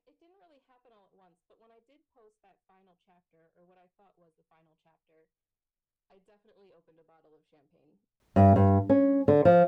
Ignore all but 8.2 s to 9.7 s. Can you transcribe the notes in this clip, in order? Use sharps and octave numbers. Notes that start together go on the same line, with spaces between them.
G2
G2
C#4
D3
F3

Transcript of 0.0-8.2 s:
it didn't really happen all at once, but when I did post that final chapter, or what I thought was the final chapter, I definitely opened a bottle of champagne.